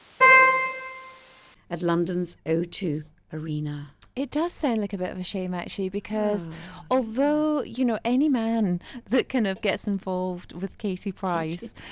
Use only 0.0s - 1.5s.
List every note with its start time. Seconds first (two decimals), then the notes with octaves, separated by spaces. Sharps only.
0.21 C5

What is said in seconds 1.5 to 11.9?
at London's O2 Arena. It does sound like a bit of a shame, actually, because Oh. although you know any man that kind of gets involved with Katie Price,